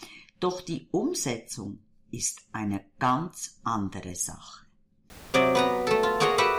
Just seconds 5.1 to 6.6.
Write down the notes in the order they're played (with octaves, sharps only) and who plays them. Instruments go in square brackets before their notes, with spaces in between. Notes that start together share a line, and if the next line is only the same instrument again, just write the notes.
[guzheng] C3 F#3 D5 D#5
B3 B4 A#5
A3 A4
F4
A#3 F#4 G#4 C#5 D#5 A#5
F#4 G4 B4 E5 F#5